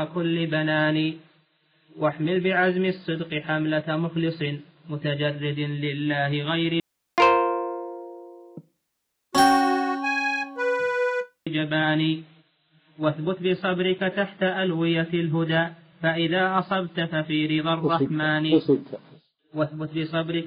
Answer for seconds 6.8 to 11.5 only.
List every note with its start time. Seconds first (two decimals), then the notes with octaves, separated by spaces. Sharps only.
7.18 F4 A#4 C5
9.35 C#4 F#4 G5
10.03 G#5
10.57 B4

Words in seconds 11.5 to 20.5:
جبان. واثبت بصبرك تحت ألوية الهدى فإذا أصبت ففي رضا الرحمن. واثبت بصبرك